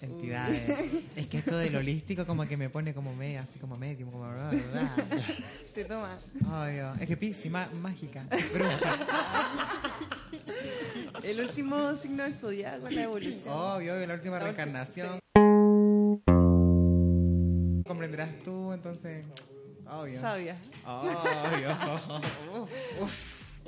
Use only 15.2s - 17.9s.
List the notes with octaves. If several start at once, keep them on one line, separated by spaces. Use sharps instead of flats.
G#3
F2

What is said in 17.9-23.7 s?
comprenderás tú, entonces. Obvio. Sabia. Obvio. Uf, uf.